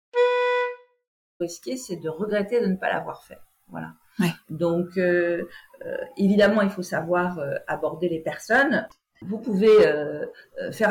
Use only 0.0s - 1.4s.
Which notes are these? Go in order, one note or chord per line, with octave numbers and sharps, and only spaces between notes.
B4